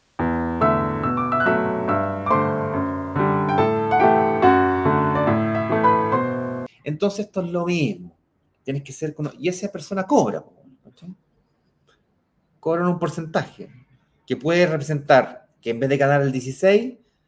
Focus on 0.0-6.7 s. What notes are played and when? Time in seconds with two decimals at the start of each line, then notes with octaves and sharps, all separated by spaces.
0.19 E2
0.61 D3 A3 E5 E6
1.03 B2 E6
1.17 D6
1.32 E5 E6
1.40 F#6
1.46 F#3 A3 E5 E6
1.88 G2 E5 E6
2.26 D6
2.30 D3 A3 C5 C6
2.73 F#2
3.15 D3 G3
3.49 G5
3.58 A2 A4 A5
3.91 F#5
4.00 E3 A3 G4 G5
4.42 F#2 F#4 F#5
4.85 D3 A3
5.15 D5
5.27 A2 E5
5.55 E5
5.69 E3 A3
5.83 B4 B5
6.12 B2 C5 C6